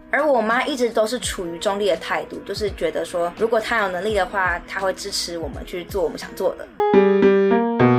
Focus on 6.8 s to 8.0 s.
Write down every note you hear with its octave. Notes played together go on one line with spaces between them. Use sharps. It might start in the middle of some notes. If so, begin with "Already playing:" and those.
Already playing: G#4
G3
G3
A#3
B2